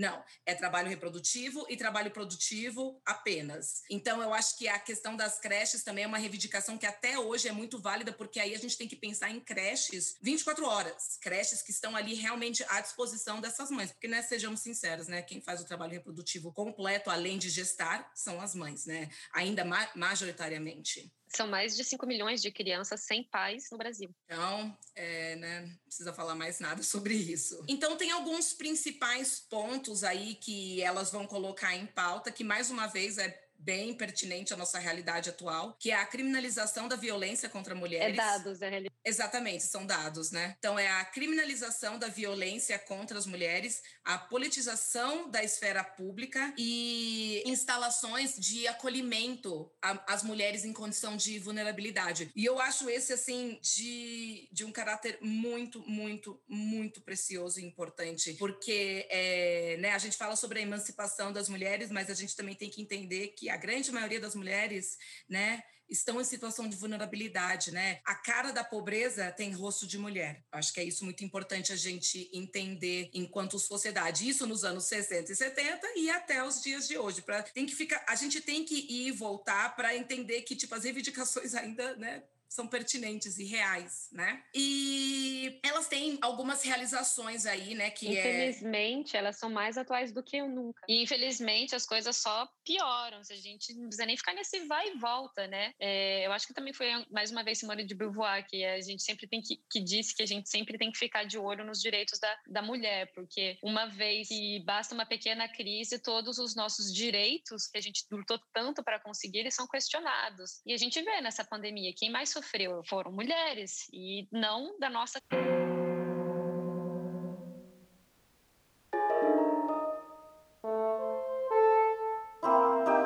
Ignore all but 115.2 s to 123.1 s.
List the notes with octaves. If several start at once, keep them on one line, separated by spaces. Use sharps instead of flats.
F3 F#3 B3 C5
F4 G#4 C#5 G#5 A6
A#4 C#5 D#5 E5
D4 D#4 A4
A#5
D#5 D#6
A3
C5
A4
A#3 C4 E4
A#3 D#4 G4